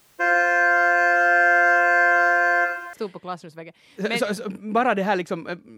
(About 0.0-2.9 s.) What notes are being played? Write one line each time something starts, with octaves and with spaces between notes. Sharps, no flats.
F4 C5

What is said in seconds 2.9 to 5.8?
Stod på klassrumsväggen. Så, Men, så, så, bara det här liksom, eh,